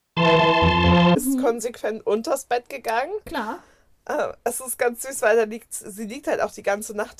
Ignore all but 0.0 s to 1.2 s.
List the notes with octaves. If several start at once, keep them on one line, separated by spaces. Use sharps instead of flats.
E3 A5 C6
E3
F2
F3